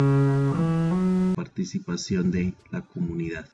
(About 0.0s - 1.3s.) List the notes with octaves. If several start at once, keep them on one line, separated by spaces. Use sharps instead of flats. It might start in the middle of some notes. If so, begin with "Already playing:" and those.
Already playing: C#3
E3
F#3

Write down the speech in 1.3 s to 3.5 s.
participación de la comunidad.